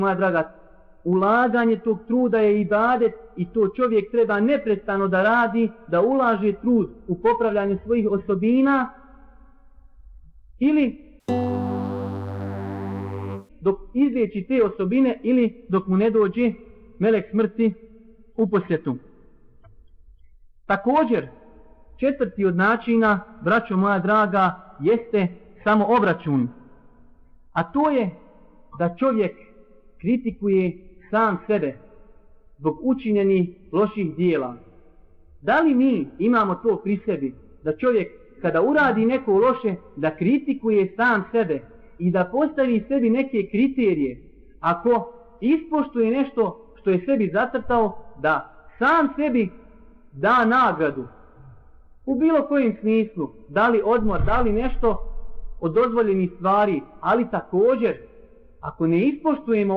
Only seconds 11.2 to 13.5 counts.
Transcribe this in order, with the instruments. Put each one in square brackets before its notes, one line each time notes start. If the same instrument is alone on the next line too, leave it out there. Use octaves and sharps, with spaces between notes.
[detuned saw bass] G2 [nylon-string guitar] B3